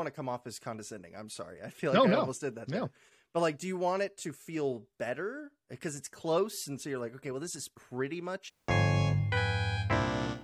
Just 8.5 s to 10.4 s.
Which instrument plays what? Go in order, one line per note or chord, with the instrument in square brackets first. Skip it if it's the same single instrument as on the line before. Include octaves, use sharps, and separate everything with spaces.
[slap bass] G1 [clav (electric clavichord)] F2 [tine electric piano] G#2 C7 [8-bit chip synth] C#5 G#5
[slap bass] F2 [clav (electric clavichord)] B4 [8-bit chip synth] G5 G#5
[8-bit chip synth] C2 A#2 D4 [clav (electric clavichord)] C4 E4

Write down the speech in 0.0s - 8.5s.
want to come off as condescending. I'm sorry. I feel like no, I no. almost did that. There. No. But like, do you want it to feel better because it's close, and so you're like, okay, well, this is pretty much